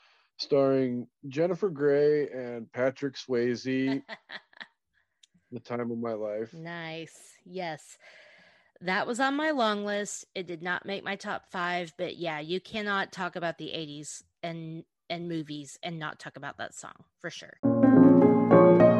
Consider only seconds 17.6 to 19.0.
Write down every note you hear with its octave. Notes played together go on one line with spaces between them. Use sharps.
A#2 C#4
C4
F3 G#3
C#4
A#2 G#4
F3 G#3 C#5
A#2 D#5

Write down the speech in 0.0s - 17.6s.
starring Jennifer Grey and Patrick Swayze the time of my life. Nice. Yes. That was on my long list. It did not make my top five, but yeah, you cannot talk about the 80s and and movies and not talk about that song for sure.